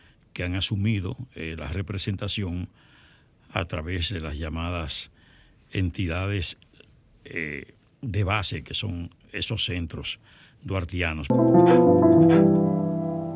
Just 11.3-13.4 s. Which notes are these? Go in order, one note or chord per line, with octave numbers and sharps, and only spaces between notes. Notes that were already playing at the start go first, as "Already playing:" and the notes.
Already playing: B2 A3 C4
E4
F3
B3
G2
E4
E3
G3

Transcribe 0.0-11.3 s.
que han asumido eh, la representación a través de las llamadas entidades eh, de base, que son esos centros duartianos.